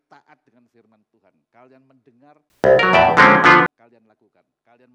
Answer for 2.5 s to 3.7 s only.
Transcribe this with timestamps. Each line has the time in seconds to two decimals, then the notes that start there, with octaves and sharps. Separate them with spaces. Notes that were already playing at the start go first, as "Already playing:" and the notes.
2.64 C2
2.79 F#3 A#4
2.93 E2 A2 D5 E5 G5
3.17 D3 F3 G#3 A#3 C4 C#4
3.44 D3 F3 B3 F4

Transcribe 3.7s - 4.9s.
kalian lakukan. Kalian